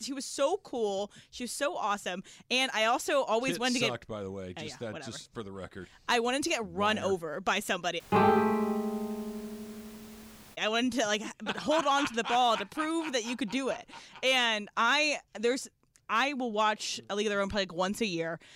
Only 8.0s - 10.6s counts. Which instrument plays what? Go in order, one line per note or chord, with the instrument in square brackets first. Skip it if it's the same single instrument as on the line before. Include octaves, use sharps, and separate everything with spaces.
[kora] G#3 A3 G4